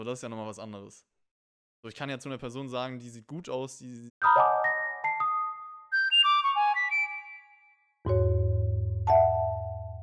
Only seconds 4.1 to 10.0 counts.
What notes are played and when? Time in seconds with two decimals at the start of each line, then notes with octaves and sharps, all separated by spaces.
4.22 A#5 B5 D#6 F6 G6
4.36 C#5 D#5 F#5 G#5 A5 D6
4.64 A#6
5.04 A5 C7
5.20 D#6
5.92 G6
6.11 F7
6.24 D6
6.44 C#6
6.55 G#5
6.75 B6
6.91 D7
8.05 E2 G#2 F#4 C#5
9.07 E5 F#5 A5